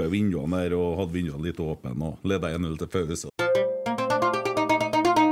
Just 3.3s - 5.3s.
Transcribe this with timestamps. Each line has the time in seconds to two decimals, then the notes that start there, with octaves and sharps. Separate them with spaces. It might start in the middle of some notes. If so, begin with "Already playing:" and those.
3.39 F3
3.55 G3
3.86 A#3
3.98 C4
4.10 D4
4.22 F4
4.34 G4
4.45 G4
4.57 D#4
4.69 D#4
4.81 D#4
4.93 D#4
5.05 F4
5.16 D#4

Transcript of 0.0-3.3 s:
i vinduene der og hadde vinduene litt åpne. Og leda 1-0 til pause.